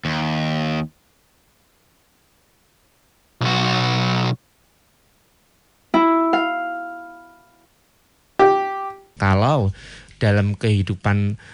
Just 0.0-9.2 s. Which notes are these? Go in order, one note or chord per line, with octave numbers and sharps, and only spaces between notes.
D#2
B1 F#4
E4
F5
G4